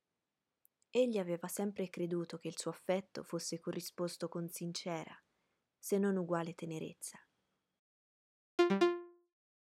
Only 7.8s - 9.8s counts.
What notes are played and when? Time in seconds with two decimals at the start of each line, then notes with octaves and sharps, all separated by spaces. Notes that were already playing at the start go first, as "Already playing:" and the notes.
8.59 F4
8.70 G3
8.81 F4